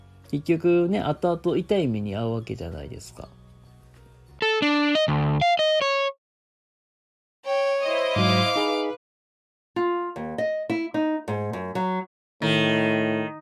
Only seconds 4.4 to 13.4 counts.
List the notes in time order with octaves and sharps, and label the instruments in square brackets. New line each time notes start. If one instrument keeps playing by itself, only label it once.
[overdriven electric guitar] A4
D4
D#5
D2
F5
D#5
C#5
[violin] C#5 [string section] G5
[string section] E4 C5 D#5
[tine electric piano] G#2 F#3 [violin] F5 D6
[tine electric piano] D#4 G#4 [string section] B4
[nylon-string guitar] F4
D#2
D#5
E4
D#4
G#2
F#2
F#3
[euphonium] A2 [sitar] D#3